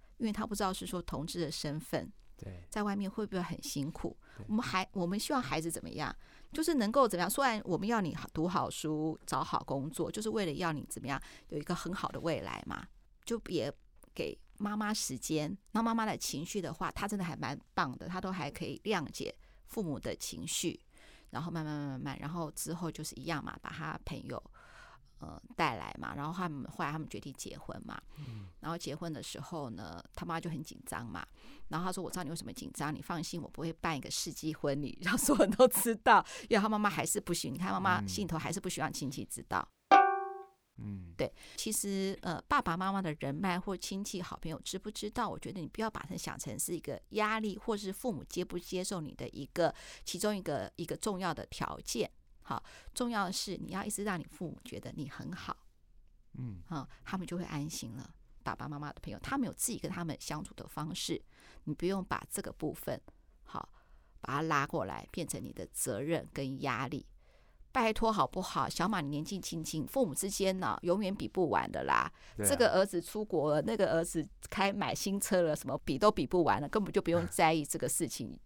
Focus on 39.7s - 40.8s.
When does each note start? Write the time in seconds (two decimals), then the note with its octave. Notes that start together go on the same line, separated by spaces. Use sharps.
39.91 F#4 G4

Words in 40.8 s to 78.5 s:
嗯，对，其实呃，爸爸妈妈的人脉或亲戚好朋友知不知道？我觉得你不要把它想成是一个压力，或是父母接不接受你的一个其中一个一个重要的条件。好，重要的是你要一直让你父母觉得你很好。嗯，好，他们就会安心了。爸爸妈妈的朋友，他们有自己跟他们相处的方式，你不用把这个部分好把它拉过来，变成你的责任跟压力。拜托好不好？小马，你年纪轻轻，父母之间呢，永远比不完的啦。这个儿子出国了，那个儿子开买新车了，什么比都比不完了，根本就不用在意这个事情。